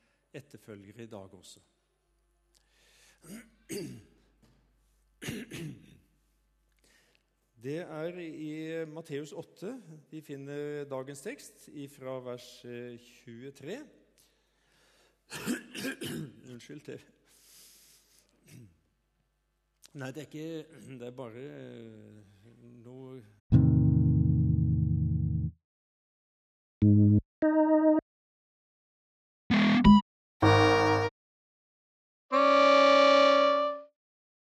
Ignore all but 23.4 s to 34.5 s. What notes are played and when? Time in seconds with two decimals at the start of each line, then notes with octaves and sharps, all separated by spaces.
23.52 E2 A2 C3 D#3
26.82 G#2
27.42 D#4
29.51 G#3 B3
29.85 G#3 B5
30.42 G#1 A#4
32.33 C#4 D5